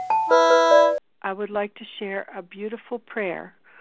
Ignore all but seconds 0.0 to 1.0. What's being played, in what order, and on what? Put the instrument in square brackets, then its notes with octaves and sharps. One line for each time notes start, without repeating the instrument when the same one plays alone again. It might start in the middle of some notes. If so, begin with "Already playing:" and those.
Already playing: [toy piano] F#5
A5
[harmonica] E4 [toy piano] B4
[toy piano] B4
D5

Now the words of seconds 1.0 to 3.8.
I would like to share a beautiful prayer